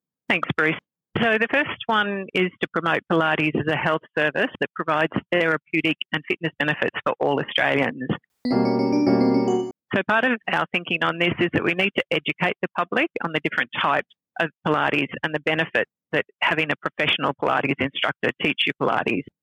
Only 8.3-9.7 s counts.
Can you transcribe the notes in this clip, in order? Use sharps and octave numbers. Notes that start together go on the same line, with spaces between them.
B3
B2 G3 A#3 C4
C#4
C#4
D4
B2 G3 A#3 C#4
C4
C#4
F#4